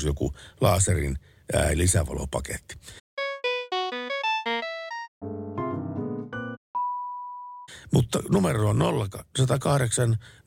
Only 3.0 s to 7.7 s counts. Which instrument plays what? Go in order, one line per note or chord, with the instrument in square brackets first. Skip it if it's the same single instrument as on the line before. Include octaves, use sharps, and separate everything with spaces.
[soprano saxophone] C#5
B4
F#4
B3
C#5
A5
A#3
E5
A#5
[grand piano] G2 G#3 A3
C3 F4 G#4 E5 C6
G2 C3 D#3 E3
A#2 D3 G#3 B3
A#2 C4 B4 D6 F#6
[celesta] B5